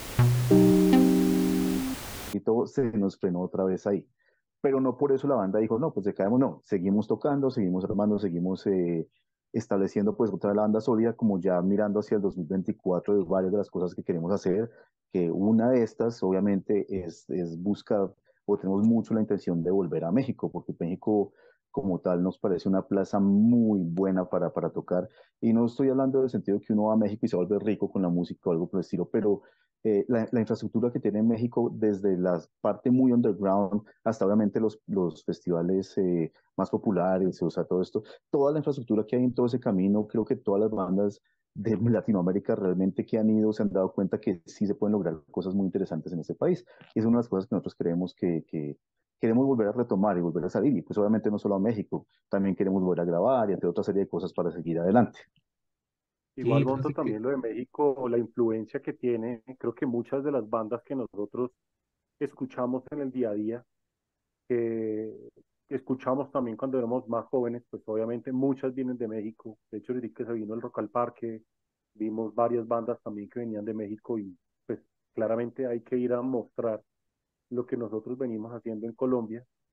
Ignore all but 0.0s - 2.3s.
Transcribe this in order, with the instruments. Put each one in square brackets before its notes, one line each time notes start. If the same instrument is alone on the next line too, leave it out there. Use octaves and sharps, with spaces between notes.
[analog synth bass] B2
[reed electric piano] F#3 D#4 G4
[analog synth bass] C4